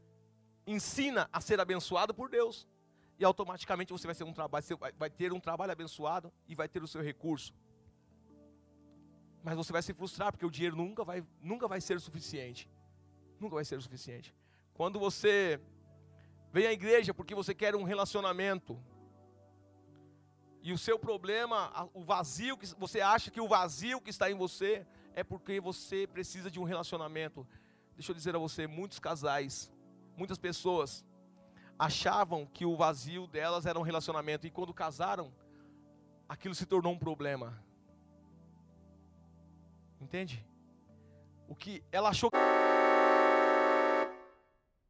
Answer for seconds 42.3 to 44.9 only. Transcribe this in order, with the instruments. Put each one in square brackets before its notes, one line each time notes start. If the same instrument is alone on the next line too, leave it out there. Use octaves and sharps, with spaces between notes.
[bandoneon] C4 D#4 F#4 G4 A4 C#5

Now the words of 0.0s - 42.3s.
ensina a ser abençoado por Deus. E automaticamente você vai, um trabalho, vai ter um trabalho abençoado e vai ter o seu recurso. Mas você vai se frustrar porque o dinheiro nunca vai, nunca vai ser o suficiente. Nunca vai ser suficiente. Quando você vem à igreja porque você quer um relacionamento, e o seu problema, o vazio que você acha que o vazio que está em você é porque você precisa de um relacionamento. Deixa eu dizer a você, muitos casais, muitas pessoas achavam que o vazio delas era um relacionamento e quando casaram, aquilo se tornou um problema. Entende? O que ela achou